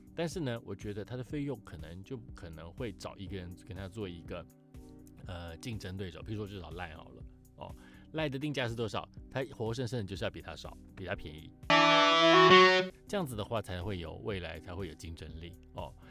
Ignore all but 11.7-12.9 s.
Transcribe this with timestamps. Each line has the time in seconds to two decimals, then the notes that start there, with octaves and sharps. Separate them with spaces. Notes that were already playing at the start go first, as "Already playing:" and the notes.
Already playing: E3 D4
12.20 E4
12.34 F#4
12.50 F#3 F#4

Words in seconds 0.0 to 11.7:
但是呢，我觉得它的费用可能就可能会找一个人跟他做一个呃竞争对手，比如说至少赖好了。哦，赖的定价是多少？它活生生的就是要比它少，比它便宜，